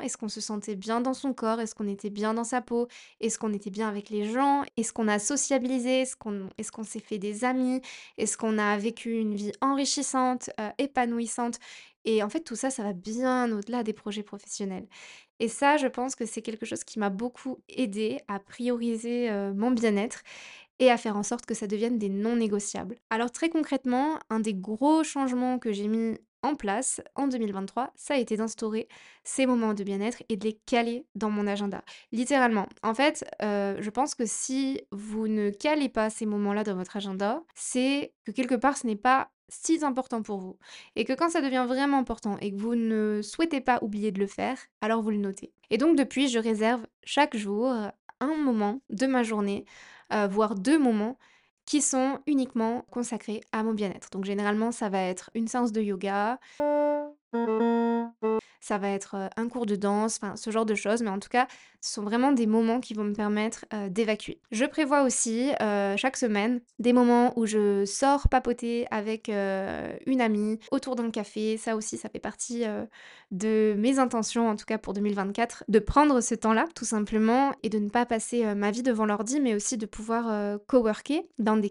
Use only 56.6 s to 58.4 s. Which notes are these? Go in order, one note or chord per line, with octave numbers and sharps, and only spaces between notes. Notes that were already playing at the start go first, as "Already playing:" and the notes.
Already playing: D4
A#3
A3
A#3
A3